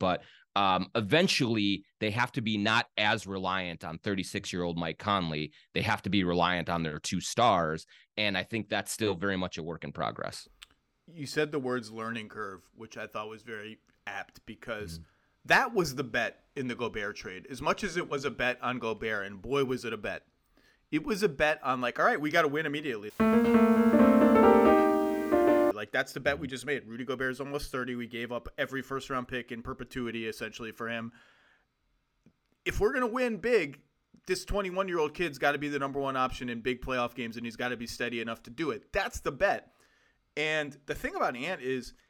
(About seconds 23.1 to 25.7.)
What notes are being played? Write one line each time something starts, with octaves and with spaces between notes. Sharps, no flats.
A3
A#3
A#3
A3
A#3
D4
A3 C4
A#3 D4
A4
G4 A#4
D#4 G4
D4 F4
D4 F4